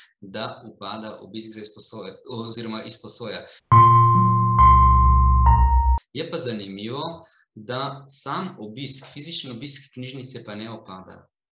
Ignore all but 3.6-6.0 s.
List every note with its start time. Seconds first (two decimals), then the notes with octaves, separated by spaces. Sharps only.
3.72 A#2 C6
4.15 F#3
4.59 C2 C6
5.03 C2
5.46 A#1 A#5